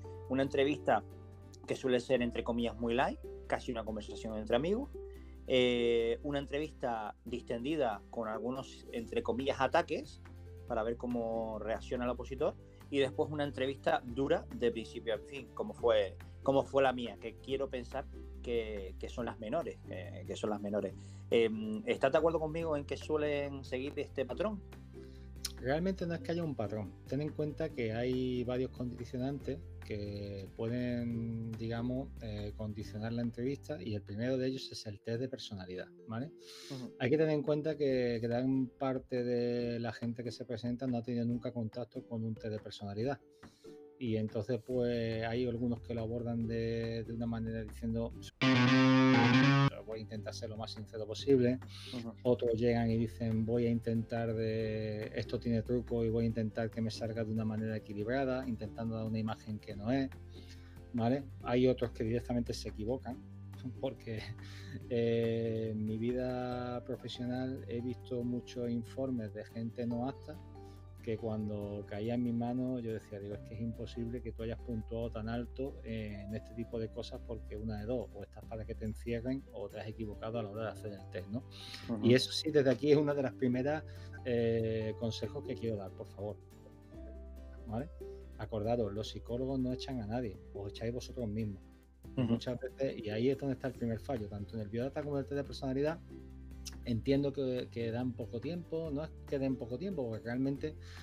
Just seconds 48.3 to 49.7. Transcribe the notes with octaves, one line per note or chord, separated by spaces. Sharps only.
C3
B2
C3
A#2
B2
C3
C#3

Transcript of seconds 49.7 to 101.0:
voy a intentar ser lo más sincero posible. Otros llegan y dicen, voy a intentar de, esto tiene truco y voy a intentar que me salga de una manera equilibrada, intentando dar una imagen que no es. ¿vale? Hay otros que directamente se equivocan, porque eh, en mi vida profesional he visto muchos informes de gente no apta que cuando caía en mis manos yo decía, digo, es que es imposible que tú hayas puntuado tan alto en este tipo de cosas porque una de dos, o estás para que te encierren o te has equivocado a la hora de hacer el test, ¿no? Y eso sí, desde aquí es una de las primeras eh, consejos que quiero dar, por favor. ¿Vale? acordaros, los psicólogos no echan a nadie, os echáis vosotros mismos. Muchas veces, y ahí es donde está el primer fallo, tanto en el biodata como en el test de personalidad, entiendo que, que, dan poco tiempo, no es que den poco tiempo, porque realmente